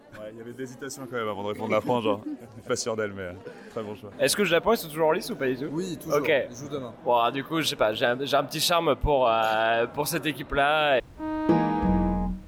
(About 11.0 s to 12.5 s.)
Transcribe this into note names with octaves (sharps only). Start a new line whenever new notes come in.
D#4
E3 G#3 A#3
E1 F#3